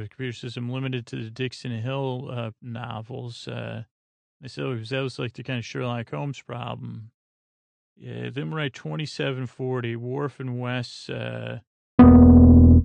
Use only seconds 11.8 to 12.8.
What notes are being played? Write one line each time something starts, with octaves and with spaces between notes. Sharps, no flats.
E1 A#3 B3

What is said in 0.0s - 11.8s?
The computer says, I'm limited to the Dixon Hill uh, novels. Uh, said, oh, that was like the kind of Sherlock Holmes problem. Yeah, then we're at 2740. Worf and Wes uh,